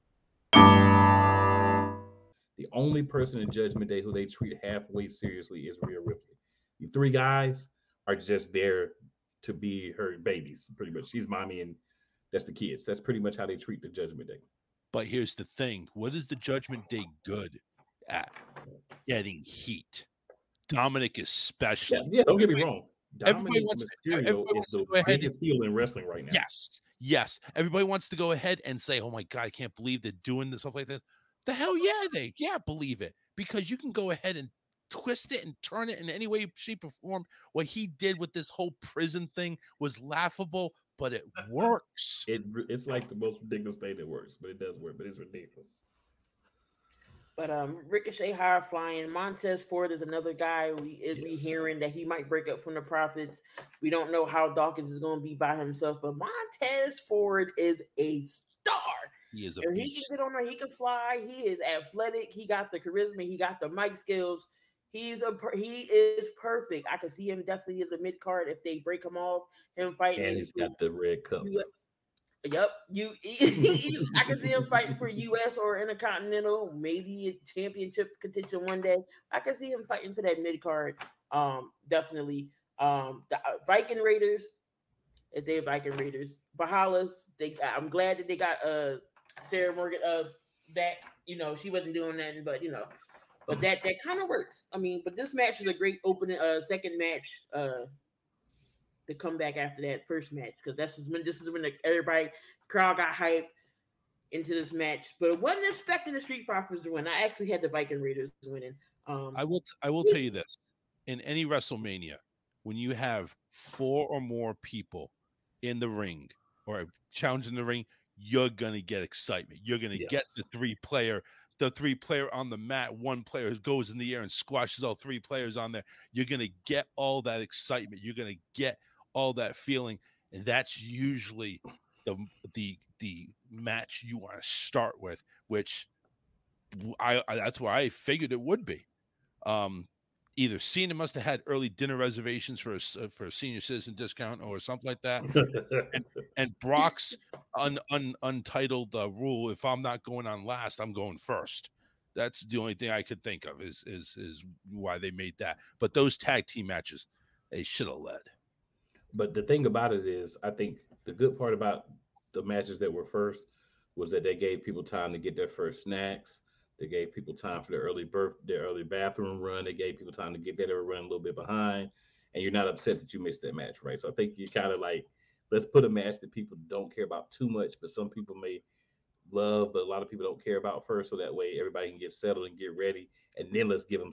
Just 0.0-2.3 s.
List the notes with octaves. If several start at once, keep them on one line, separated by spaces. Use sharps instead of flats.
A1 G2 D6 C#7 G7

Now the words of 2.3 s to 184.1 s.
The only person in Judgment Day who they treat halfway seriously is Rhea Ripley. The three guys are just there to be her babies, pretty much. She's mommy, and that's the kids. That's pretty much how they treat the Judgment Day. But here's the thing: what is the Judgment Day good at? Getting heat. Dominic Yeah, especially. yeah don't get me wrong. Everybody Dominic wants- Mysterio everybody is wants to go ahead biggest heel in wrestling right now. Yes, yes. Everybody wants to go ahead and say, "Oh my god, I can't believe they're doing this stuff like this." The hell yeah, they yeah believe it because you can go ahead and twist it and turn it in any way, shape, or form. What he did with this whole prison thing was laughable, but it works. It it's like the most ridiculous thing that works, but it does work. But it's ridiculous. But um, Ricochet high flying. Montez Ford is another guy we is we Yes. hearing that he might break up from the Profits. We don't know how Dawkins is going to be by himself, but Montez Ford is a star. He is a And he can beast. get on there. He can fly. He is athletic. He got the charisma. He got the mic skills. He's a he is perfect. I can see him definitely as a mid card if they break him off. Him fighting. And he's got the red cup. Yep, you. I can see him fighting for U.S. or Intercontinental, maybe a championship contention one day. I can see him fighting for that mid card. Um, definitely. Um, the uh, Viking Raiders, if they're Viking Raiders, Bahalas. They, I'm glad that they got uh Sarah Logan uh back. You know, she wasn't doing nothing, but you know, but that that kind of works. I mean, but this match is a great opening uh second match uh to come back after that first match because this is when this is when the, everybody crowd got hyped into this match. But it wasn't expecting the Street Profits to win. I actually had the Viking Raiders winning. Um, I will I will tell you this: in any WrestleMania, when you have four or more people in the ring or challenging the ring, you're gonna get excitement. You're gonna yes. get the three player, the three player on the mat. One player goes in the air and squashes all three players on there. You're gonna get all that excitement. You're gonna get all that feeling, and that's usually the the the match you want to start with, which I, I that's why I figured it would be. Um, either Cena must have had early dinner reservations for a for a senior citizen discount or something like that, and, and, Brock's un, un, untitled uh, rule: if I'm not going on last, I'm going first. That's the only thing I could think of is is is why they made that. But those tag team matches, they should have led. But the thing about it is, I think the good part about the matches that were first was that they gave people time to get their first snacks. They gave people time for their early birth, their early bathroom run. They gave people time to get there. They were running a little bit behind, and you're not upset that you missed that match, right? So I think you kind of like let's put a match that people don't care about too much, but some people may love, but a lot of people don't care about first. So that way everybody can get settled and get ready, and then let's give them